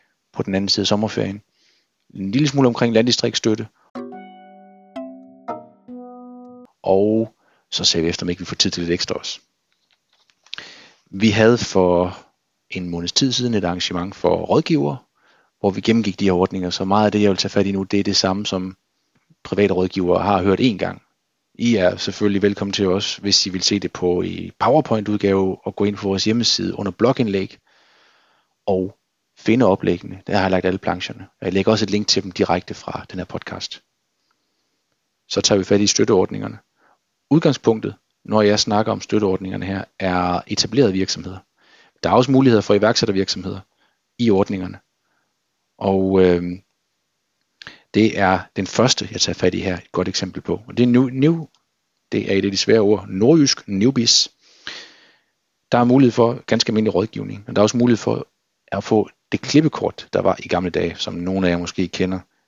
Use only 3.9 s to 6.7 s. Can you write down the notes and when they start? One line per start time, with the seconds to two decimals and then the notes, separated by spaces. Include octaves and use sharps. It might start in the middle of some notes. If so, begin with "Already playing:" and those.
3.95 B3 F4 G4 C#5
4.12 G3 F#5
4.96 C4 E5
5.48 A#3 D#4 A4
5.88 B3